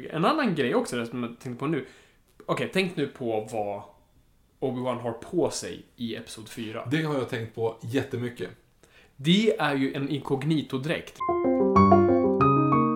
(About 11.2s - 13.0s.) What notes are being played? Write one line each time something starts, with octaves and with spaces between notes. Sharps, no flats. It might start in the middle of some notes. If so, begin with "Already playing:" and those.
Already playing: C6
F4
C4
G3
G2 C#6
F4
C4
G3
C#3 D#6
D#4
A#3 C#6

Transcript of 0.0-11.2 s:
En annan grej också, det som jag tänkte på nu. Okej, tänk nu på vad Obi-Wan har på sig i Episod 4. Det har jag tänkt på jättemycket. Det är ju en inkognito-dräkt.